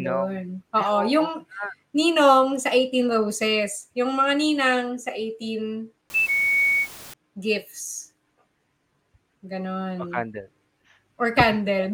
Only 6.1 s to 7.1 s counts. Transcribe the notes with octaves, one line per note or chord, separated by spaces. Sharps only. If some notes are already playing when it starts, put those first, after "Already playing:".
E7
C#7